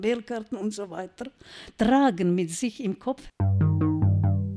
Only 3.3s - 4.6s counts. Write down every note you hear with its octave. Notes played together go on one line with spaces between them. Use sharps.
G2
D#3
D#3
G2
G2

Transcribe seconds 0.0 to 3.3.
Mehlkarten und so weiter, tragen mit sich im Kopf